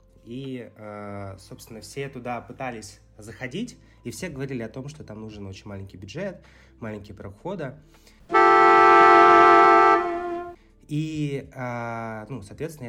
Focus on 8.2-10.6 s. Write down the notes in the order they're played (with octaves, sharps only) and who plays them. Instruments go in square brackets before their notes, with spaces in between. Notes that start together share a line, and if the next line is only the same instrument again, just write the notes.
[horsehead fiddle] F4 [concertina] G4 A4